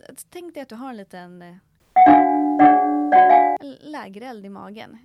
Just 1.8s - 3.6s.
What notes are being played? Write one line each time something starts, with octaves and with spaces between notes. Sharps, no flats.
F#5
D4 F#4 C#5 F5 G#5
D4 G#4 C#5 D5 F#5
F#4 C#5 D5 F#5
F5 G#5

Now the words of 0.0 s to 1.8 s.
tänk dig att du har en liten eh,